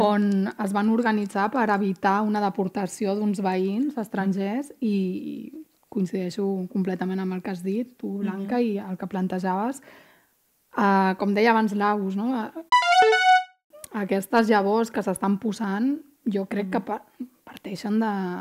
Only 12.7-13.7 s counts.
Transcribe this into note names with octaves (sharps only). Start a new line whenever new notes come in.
B5
F5
F#5
A4
F#5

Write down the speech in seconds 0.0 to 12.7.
on es van organitzar per evitar una deportació d'uns veïns estrangers i coincideixo completament amb el que has dit, tu, Blanca, mm -hmm. i el que plantejaves. Uh, com deia abans l'Aus, no?